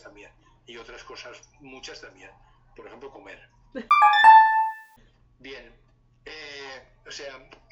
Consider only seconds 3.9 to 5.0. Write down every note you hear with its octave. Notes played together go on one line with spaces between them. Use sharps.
D6
G#5
A6
A5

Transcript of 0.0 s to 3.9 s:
también. Y otras cosas, muchas también. Por ejemplo, comer.